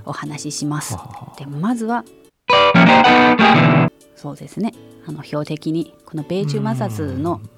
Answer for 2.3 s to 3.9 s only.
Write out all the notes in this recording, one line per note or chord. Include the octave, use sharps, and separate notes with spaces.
B4 D5
F3 G3 A3 A#3 C#4
A#3 D4 D#4 G4 A#4 C5
B3 D#4 A4 B4 F#5
A3 A#3 G4 G#4
D#2 B2 D3 E3